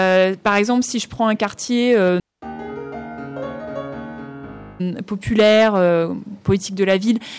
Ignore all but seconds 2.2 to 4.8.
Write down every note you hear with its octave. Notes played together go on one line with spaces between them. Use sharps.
D#2 G4
G#4
C#3
A#4
D#2 F5
C#3
C5
D#2 C#5
D#5
C#3
C#5
D#2
C#3
G#1